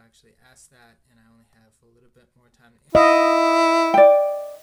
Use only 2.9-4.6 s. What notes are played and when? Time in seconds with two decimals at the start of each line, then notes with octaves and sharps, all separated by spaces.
2.95 E4 D#5 F5
3.94 D5 G5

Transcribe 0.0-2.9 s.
actually ask that, and I only have a little bit more time to